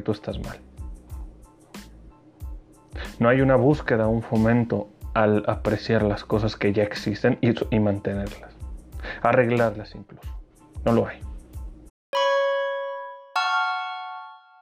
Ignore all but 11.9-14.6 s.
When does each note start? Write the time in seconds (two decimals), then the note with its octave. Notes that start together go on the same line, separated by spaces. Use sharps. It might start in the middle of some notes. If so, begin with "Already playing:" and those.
12.13 C#5 B5 C#6
13.36 F#5 A5 C#6 F6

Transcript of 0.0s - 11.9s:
tú estás mal. No hay una búsqueda, un fomento al apreciar las cosas que ya existen y, mantenerlas, arreglarlas incluso. No lo hay.